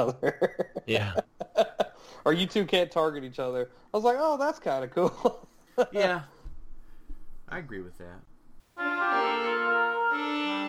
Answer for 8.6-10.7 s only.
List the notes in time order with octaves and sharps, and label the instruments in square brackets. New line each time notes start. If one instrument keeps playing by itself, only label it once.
[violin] D4 [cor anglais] F4
[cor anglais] F4
G4
[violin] A#3
[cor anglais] A4
F4
A#4
A#4
[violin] D4 [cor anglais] A4
[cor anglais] G3